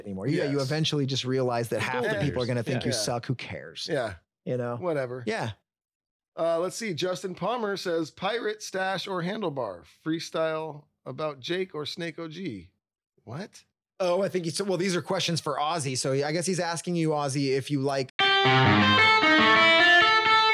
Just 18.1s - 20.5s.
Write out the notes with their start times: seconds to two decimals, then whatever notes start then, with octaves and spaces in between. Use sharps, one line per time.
18.20 G4
18.45 C3
18.66 G#2
18.82 C5
18.99 A4
19.23 D#4
19.38 A3
19.56 E4
19.80 F4
20.02 A4
20.26 A4